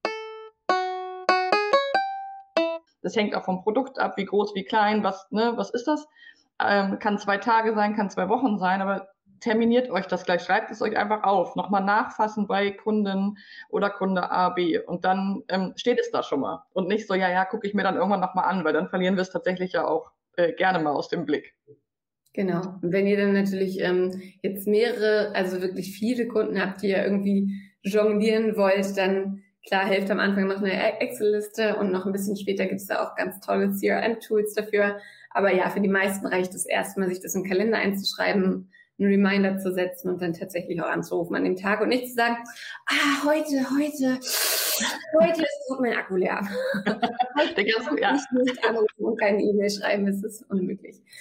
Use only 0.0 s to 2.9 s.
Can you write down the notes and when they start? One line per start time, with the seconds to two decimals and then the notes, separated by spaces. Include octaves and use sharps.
0.05 A4
0.69 F#4
1.29 F#4
1.52 G#4
1.73 C#5
1.94 G5
2.57 E4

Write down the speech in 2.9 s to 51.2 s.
das hängt auch vom Produkt ab, wie groß, wie klein, was, ne, was ist das? Ähm, kann zwei Tage sein, kann zwei Wochen sein, aber terminiert euch das gleich, schreibt es euch einfach auf, nochmal nachfassen bei Kunden oder Kunde A, B und dann ähm, steht es da schon mal und nicht so, ja, ja, gucke ich mir dann irgendwann nochmal an, weil dann verlieren wir es tatsächlich ja auch äh, gerne mal aus dem Blick. Genau. Und wenn ihr dann natürlich ähm, jetzt mehrere, also wirklich viele Kunden habt, die ihr irgendwie jonglieren wollt, dann klar hilft am Anfang noch eine Excel-Liste und noch ein bisschen später gibt es da auch ganz tolle CRM-Tools dafür. Aber ja, für die meisten reicht es erstmal, sich das im Kalender einzuschreiben, einen Reminder zu setzen und dann tatsächlich auch anzurufen an dem Tag und nicht zu sagen, ah, heute, heute, heute ist mein Akku leer. heute kann ja. ich nicht anrufen und keine E-Mail schreiben, es ist unmöglich.